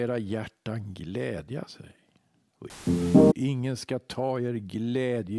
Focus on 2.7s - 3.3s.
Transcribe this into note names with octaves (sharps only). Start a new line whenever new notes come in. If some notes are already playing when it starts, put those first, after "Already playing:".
F2
D#3 G3 A#3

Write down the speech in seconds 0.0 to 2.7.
era hjärtan glädja sig och